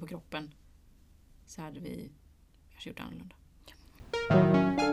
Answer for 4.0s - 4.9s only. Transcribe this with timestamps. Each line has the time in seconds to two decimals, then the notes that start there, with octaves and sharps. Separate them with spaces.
4.13 A#4
4.30 A2 D#3 F#3 E5
4.54 C#4
4.78 D4 A4 F5 G#5 F6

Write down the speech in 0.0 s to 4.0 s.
på kroppen så hade vi kanske gjort annorlunda.